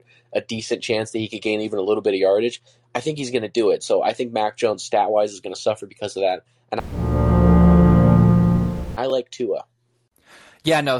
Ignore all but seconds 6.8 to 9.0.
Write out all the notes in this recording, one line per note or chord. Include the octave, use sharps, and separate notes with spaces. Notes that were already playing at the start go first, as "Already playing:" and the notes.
D2 A#2 F3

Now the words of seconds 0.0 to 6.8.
a decent chance that he could gain even a little bit of yardage. I think he's going to do it. So I think Mac Jones stat wise is going to suffer because of that, and